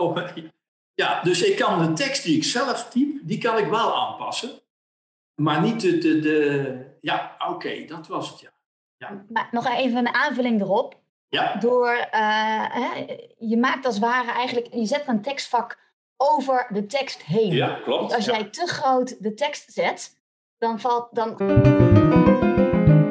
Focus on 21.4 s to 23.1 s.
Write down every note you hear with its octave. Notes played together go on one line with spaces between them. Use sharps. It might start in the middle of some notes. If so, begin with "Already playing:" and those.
Already playing: G3
D4
B2
C3 D4
B2 F3
G#2
D#4
D#3
F3 B3
G3 C5
G#3 F4
G3 C4
F3 G#3
D#3 D4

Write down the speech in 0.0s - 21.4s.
opmerking. Ja, dus ik kan de tekst die ik zelf typ, die kan ik wel aanpassen. Maar niet de... de, de ja, oké, dat was het, ja. Maar nog even een aanvulling erop. Ja, Door, eh, hè, je maakt als het ware eigenlijk, je zet een tekstvak over de tekst heen. ja klopt. Dus als ja. jij te groot de tekst zet, dan, valt, dan